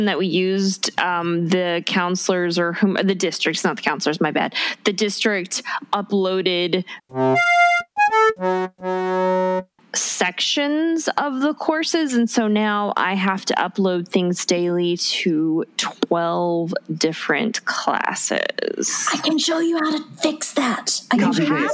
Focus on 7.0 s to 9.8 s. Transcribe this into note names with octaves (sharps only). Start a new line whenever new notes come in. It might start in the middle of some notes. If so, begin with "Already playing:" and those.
C3
F5
G#5
A4
F#3
F#3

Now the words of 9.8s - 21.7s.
sections of the courses and so now i have to upload things daily to 12 different classes I can show you how to fix that. I can you show you, have